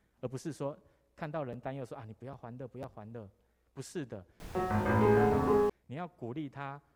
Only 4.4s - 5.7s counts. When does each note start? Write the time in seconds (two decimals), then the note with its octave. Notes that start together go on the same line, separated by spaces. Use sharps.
4.55 F#3
4.70 G#1
4.85 A1
5.01 G#3
5.17 D3
5.32 F2
5.47 G#3